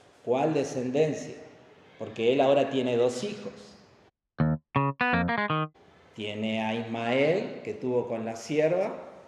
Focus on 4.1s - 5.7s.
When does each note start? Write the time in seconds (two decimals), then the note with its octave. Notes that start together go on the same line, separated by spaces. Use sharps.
4.40 D#2
4.76 C#3
5.01 B3
5.13 F2 A#3
5.29 A#3
5.38 G#3
5.50 D#3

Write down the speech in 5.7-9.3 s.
Tiene a Ismael, que tuvo con la sierva,